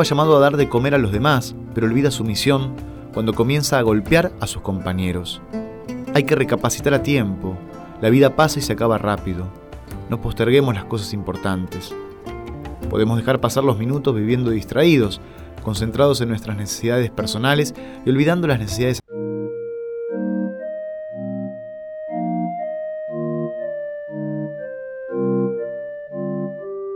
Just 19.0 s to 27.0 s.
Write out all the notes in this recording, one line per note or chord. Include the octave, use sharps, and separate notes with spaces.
A#2 G#3 D#4 A#4
G3 A#3 D#4 C5
D#5
A#2 G3 C4
F3 A#3 D#4 F5
D#5
D#3 A#3 F4
D5
D3 G#3 D#4
C5
C3 G3 C4 F4 A#4
D5
D3 G3 C4 F4 D5
G4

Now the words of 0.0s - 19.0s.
llamado a dar de comer a los demás, pero olvida su misión cuando comienza a golpear a sus compañeros. Hay que recapacitar a tiempo, la vida pasa y se acaba rápido. No posterguemos las cosas importantes. Podemos dejar pasar los minutos viviendo distraídos, concentrados en nuestras necesidades personales y olvidando las necesidades